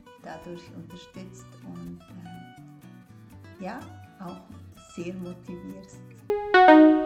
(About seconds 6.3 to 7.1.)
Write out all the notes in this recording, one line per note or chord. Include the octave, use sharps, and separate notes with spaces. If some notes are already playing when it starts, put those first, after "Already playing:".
Already playing: G#4
F#4
D#4